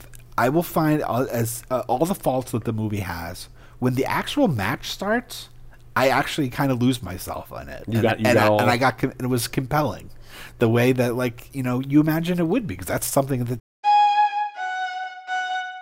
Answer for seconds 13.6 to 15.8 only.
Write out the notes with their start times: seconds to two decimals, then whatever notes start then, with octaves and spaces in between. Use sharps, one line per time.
13.84 G#5
14.56 F#5
15.28 F#5